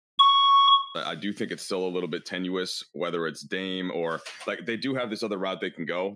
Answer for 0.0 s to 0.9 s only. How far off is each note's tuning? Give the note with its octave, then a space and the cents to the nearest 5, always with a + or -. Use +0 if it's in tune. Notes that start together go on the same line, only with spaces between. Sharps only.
C#6 +0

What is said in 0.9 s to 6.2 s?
I, I, do think it's still a little bit tenuous, whether it's Dame or like they do have this other route they can go.